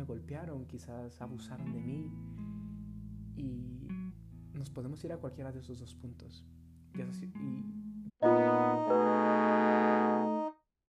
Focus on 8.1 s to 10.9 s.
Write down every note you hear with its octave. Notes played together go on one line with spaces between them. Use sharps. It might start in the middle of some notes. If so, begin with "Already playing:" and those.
A#2 B3 D#4 F4 D#5
B2 A3 F#4 G#4 B4 D#5